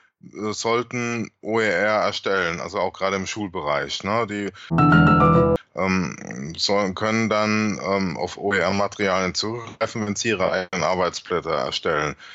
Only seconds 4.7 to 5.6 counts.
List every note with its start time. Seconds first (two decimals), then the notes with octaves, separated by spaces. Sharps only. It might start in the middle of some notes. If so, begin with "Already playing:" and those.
Already playing: E2
4.78 D3 E6
4.92 E1 F6
5.07 E1 E6
5.20 E3 D6
5.35 E3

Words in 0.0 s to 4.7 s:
äh, sollten OER erstellen, also auch gerade im Schulbereich. Ne? Die